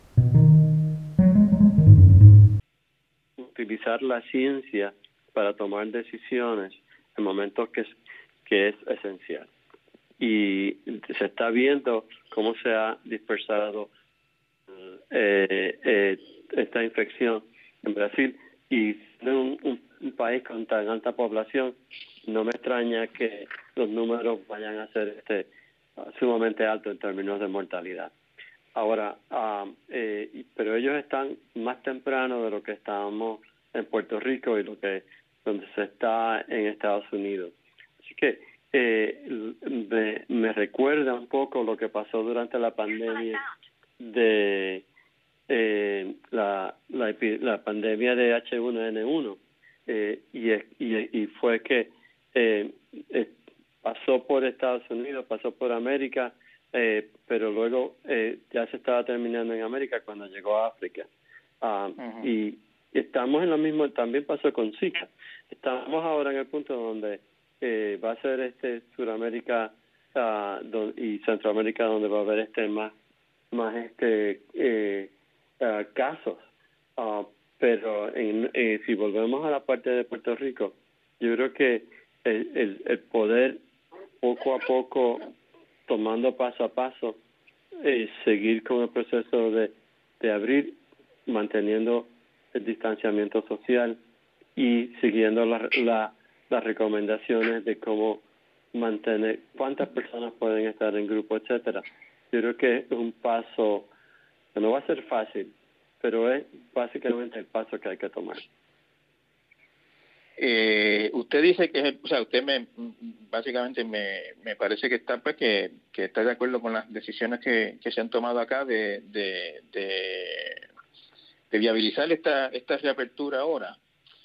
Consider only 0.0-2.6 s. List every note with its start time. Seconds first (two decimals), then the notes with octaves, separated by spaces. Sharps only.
0.17 B2
0.35 D#3
1.19 F#3
1.35 G#3
1.52 F#3
1.60 G#3
1.78 D#3
1.86 G#2
1.98 F#2
2.09 F#2
2.21 G#2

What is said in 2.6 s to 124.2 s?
utilizar la ciencia para tomar decisiones en momentos que que es esencial. Y se está viendo cómo se ha dispersado eh, eh, esta infección en Brasil y en un, país con tan alta población no me extraña que los números vayan a ser este sumamente altos en términos de mortalidad. Ahora, um, eh, pero ellos están más temprano de lo que estábamos en Puerto Rico y lo que donde se está en Estados Unidos. Así que eh, me, me, recuerda un poco lo que pasó durante la pandemia de eh, la, la, la, pandemia de H1N1 eh, y, y, y fue que eh, eh, pasó por Estados Unidos, pasó por América eh, pero luego eh, ya se estaba terminando en América cuando llegó a África. Ah, y estamos en lo mismo, también pasó con Zika. Estamos ahora en el punto donde eh, va a ser este Suramérica ah, y Centroamérica donde va a haber este más más este eh, ah, casos. pero en, si volvemos a la parte de Puerto Rico, yo creo que el, el, el poder poco a poco tomando paso a paso, eh, seguir con el proceso de, de abrir, manteniendo el distanciamiento social y siguiendo la, la, las recomendaciones de cómo mantener, cuántas personas pueden estar en grupo, etcétera. Yo creo que es un paso que no va a ser fácil, pero es básicamente el paso que hay que tomar. Eh, usted dice que, o sea, usted me, básicamente me, me parece que está, pues, que, que está de acuerdo con las decisiones que, que se han tomado acá de, de, de, viabilizar esta, esta reapertura ahora.